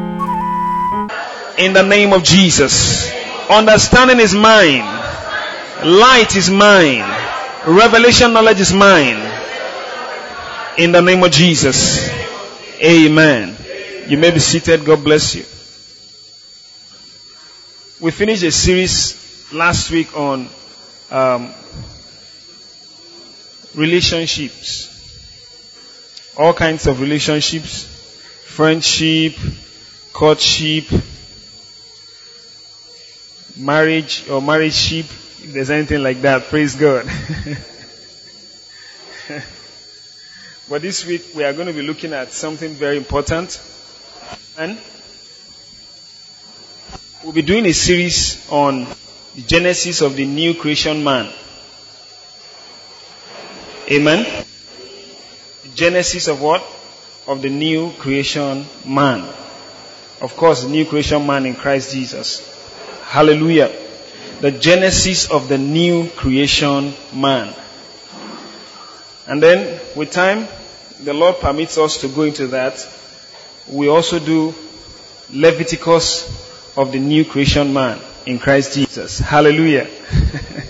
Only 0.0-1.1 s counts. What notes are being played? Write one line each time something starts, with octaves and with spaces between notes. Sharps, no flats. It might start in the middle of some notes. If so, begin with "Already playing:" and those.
Already playing: F3 G#3
C#6
B5
A5
B5
G#3